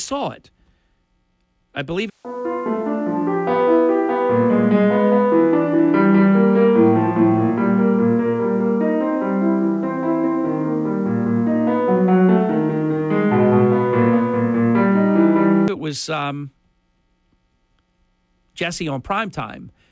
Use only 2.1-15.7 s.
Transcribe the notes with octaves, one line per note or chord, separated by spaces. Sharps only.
B3
F4
A3
D4
F3
G4
B3
E4
G4
B3
A#2
G#3
G#3
B3
B3
E3
D4
E3
G3
G3
A#3
A#3
A2
F3
A2
A#2
G3
A#3
A#2
A#3
G3
A#3
D#4
C4
G3
E4
E3
C4
E4
C4
D#3
A#3
G3
A#2
A#2
D#4
B3
F#3
F#3
A3
D#3
D#3
D#3
G#3
B2
B2
B3
A#2
B3
A#2
A#2
G3
D#4
E3
G3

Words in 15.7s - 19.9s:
it was um, Jesse on primetime